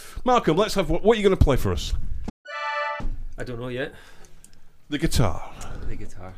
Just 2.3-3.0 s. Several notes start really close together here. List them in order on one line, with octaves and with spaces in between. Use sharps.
F#6 D5 E5 A5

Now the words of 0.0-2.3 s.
Malcolm, let's have what, what are you going to play for us?